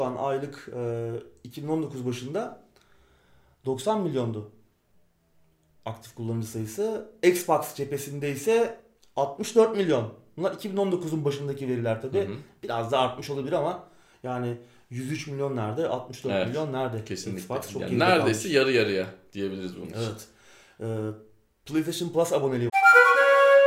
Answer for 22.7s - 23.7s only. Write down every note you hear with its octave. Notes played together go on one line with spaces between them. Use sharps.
G5
F6
B4
C#6
C#5